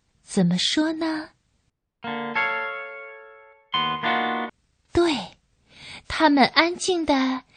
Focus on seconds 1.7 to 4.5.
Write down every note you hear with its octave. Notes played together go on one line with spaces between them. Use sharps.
D3 A#3
A4 C#5 F5
D#2 B3 C6
A#3 B3 D4 D#4 F4 F#4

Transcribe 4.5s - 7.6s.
对，他们安静的